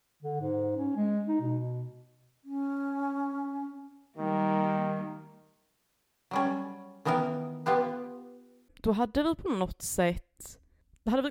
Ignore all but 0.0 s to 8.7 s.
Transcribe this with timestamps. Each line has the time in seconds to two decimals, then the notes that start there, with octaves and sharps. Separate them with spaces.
0.23 D3
0.41 G#2
0.76 C#4
0.96 G#3
1.28 D#4
1.41 B2
2.44 C#4
4.18 D#3 G3 A#3
6.31 F#3 G3 C#4
7.05 D#3 E3 B3 D#4 A#4
7.66 B3 F4 G4 B4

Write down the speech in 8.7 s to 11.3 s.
då hade vi på något sätt, då hade vi